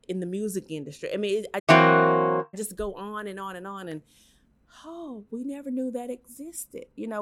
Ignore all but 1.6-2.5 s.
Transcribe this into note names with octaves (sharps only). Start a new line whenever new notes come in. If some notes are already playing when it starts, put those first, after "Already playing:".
E3 F#3 A#3 C4 F#4